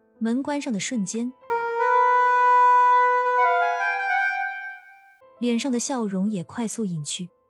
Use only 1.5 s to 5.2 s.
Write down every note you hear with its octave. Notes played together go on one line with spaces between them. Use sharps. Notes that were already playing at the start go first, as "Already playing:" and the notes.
Already playing: A#4
B4
B4
F#5
F5
G#5
G5
G5
F#5
G5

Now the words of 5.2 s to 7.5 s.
脸上的笑容也快速隐去，